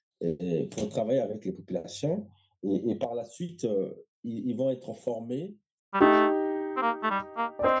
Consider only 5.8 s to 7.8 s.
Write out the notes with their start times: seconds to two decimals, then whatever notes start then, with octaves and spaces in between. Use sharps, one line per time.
5.94 G3
6.00 A3 D#4 G4
6.77 C4
6.82 A#3
7.03 A3
7.10 G3
7.37 A#3
7.59 D5
7.63 C4 C5 D#5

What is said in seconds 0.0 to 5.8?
euh, pour travailler avec les populations. Et, par la suite, euh, ils, vont être formés,